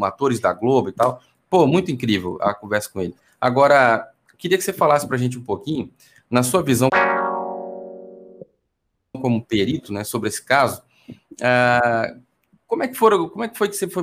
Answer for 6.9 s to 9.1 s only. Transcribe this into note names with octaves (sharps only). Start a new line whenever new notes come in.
F#3 G3 A#3 C#4